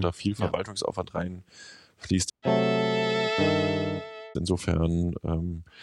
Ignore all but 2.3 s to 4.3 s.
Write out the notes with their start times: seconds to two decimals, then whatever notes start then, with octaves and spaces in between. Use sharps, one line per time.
2.45 C3 F#3 A3 A4 E5
3.38 G2 D#3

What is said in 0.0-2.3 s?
und da viel Verwaltungsaufwand rein fließt.